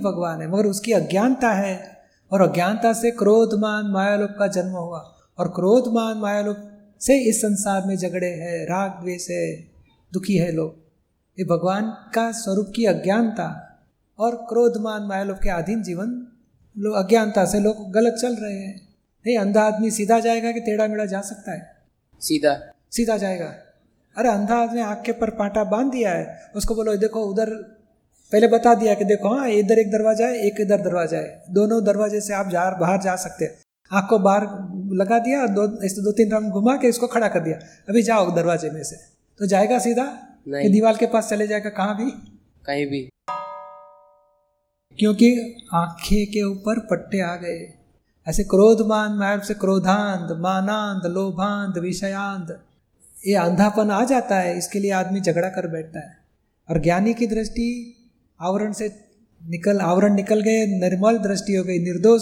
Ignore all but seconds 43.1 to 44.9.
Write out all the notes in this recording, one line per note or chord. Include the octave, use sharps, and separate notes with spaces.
D5 F#5 A#5 B5 D#6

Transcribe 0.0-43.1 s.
भगवान है, मगर उसकी अज्ञानता है, और अज्ञानता से क्रोधमान मायालोक का जन्म हुआ, और क्रोधमान मायालोक से इस संसार में झगड़े हैं, राग द्वेष है, दुखी है लोग। ये भगवान का स्वरूप की अज्ञानता और क्रोधमान मायालोक के अधीन जीवन लोग अज्ञानता से लोग गलत चल रहे हैं। नहीं, अंधा आदमी सीधा जाएगा कि टेढ़ा मेढ़ा जा सकता है? सीधा। सीधा जाएगा। अरे अंधा आदमी आँख के पर पाटा बाँध दिया है। उसको बोलो देखो उधर पहले बता दिया कि देखो हाँ इधर एक दरवाज़ा है एक इधर दरवाज़ा है। दोनों दरवाजे से आप जा बाहर जा सकते हैं। आँख को बाहर लगा दिया दो इस दो तीन राउंड घुमा के इसको खड़ा कर दिया। अभी जाओ दरवाजे में से। तो जाएगा सीधा कि दीवार के पास चले जाएगा कहाँ भी? कहीं भी।